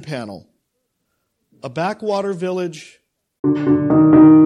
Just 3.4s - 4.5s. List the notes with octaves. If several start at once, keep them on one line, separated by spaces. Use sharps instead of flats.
D3
D3
D#3
D#3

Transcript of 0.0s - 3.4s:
panel, a backwater village